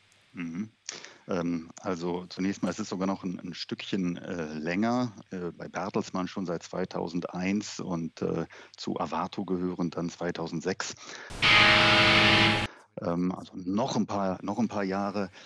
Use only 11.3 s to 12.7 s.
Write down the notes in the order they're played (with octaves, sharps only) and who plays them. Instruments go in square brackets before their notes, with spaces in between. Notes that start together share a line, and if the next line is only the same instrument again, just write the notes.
[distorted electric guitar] A2 G#3